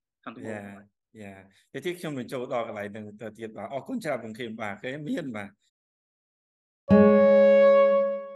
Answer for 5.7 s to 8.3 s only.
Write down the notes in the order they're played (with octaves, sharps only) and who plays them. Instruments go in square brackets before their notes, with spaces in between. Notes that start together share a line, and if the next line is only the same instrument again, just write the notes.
[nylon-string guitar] G#3 [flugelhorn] C#5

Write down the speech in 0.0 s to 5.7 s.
ខាងត្បូងយ៉ាតែទីខ្ញុំបញ្ចូលដល់កន្លែងនឹងទៅទៀតបាទអរគុណច្រើនបងខៀមបាទគេមានបាទ